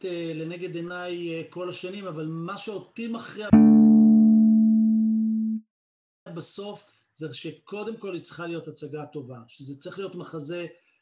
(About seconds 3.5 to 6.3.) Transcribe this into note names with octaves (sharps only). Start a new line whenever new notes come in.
A3 D4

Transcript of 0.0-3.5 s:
אה, לנגד עיניי אה, כל השנים, אבל מה שאותי מכריע